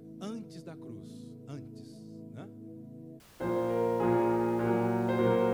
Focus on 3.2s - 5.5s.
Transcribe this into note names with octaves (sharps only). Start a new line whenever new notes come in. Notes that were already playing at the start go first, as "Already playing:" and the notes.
A#2 F3 C5
A#4
A#2 F3 G#4
A#2 F#3
C5
A#2 F#3 A#4